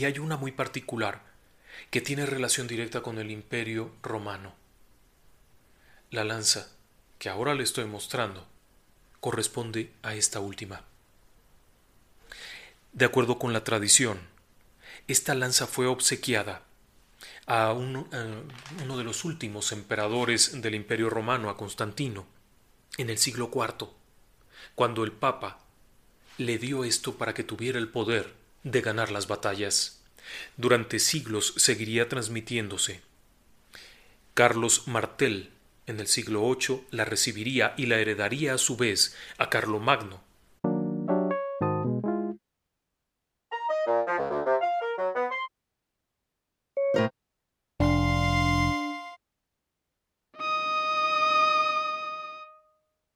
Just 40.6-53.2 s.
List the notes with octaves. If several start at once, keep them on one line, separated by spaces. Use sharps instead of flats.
D#3 F#3 A#3 D4
F#3 D4 G4 C#5 E5
C#5
G#2 D#3 F#4 C5 A5 D#6
B2 G#3
G#3 E4 F4
A#5
D#5
A#2
F3
C#2
D2
C3
F5
A#4
F#3
B3
C6
C#5
A2 A#4 C5
F1 D4 F5 C6
D#5 D#6